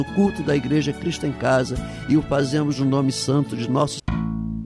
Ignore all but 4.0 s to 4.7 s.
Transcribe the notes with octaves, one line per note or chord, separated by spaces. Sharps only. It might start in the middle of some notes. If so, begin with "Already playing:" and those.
A1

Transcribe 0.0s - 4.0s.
o culto da Igreja Cristo em Casa e o fazemos no nome santo de nosso